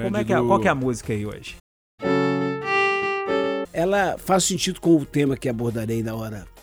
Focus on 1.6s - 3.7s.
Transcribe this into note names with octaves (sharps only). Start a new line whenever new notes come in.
C#3 F#3 C#4 A4
G4
G3 C#4 G4 A4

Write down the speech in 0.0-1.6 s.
Como é que é, qual que é a música aí hoje?